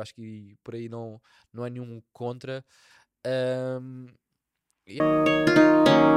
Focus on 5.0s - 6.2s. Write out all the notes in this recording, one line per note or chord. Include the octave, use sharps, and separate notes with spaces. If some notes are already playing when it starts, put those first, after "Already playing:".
Already playing: D#3 F#3 A#3 C#5 D#5
C#5
F4
D#4
D#3 F#3 A#3 C#4